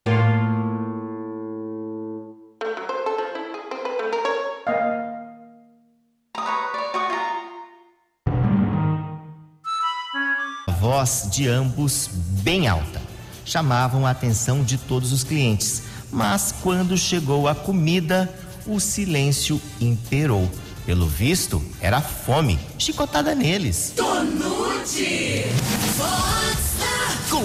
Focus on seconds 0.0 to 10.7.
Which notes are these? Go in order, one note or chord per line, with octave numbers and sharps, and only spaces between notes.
A2 A#3 F4
A3
F#3
C5
A4
F3
E4
G#4
C4
B4
A3
A#4
C#5
A#3 D#5 F5
A#5 D#6
B4 C#5 A#5
C#5 D5
F#4 C#6 D#6
F4 A#5
B2 D3
A2 G3 A3 A#3
D2 G#2
D#3
E6
B5
C#4
D6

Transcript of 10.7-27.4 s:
voz de ambos bem alta. Chamavam a atenção de todos os clientes, mas quando chegou a comida, o silêncio imperou. Pelo visto, era fome, chicotada neles. Tonute. Com